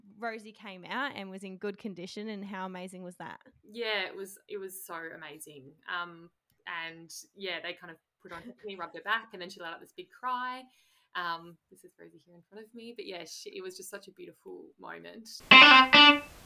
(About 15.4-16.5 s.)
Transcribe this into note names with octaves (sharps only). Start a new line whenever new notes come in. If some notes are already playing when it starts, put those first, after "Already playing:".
C4
D4
C4
D4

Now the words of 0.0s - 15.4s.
rosie came out and was in good condition and how amazing was that yeah, it was it was so amazing. Um, and yeah, they kind of put on her knee, rubbed her back, and then she let out this big cry. Um, this is Rosie here in front of me, but yeah, she, it was just such a beautiful moment.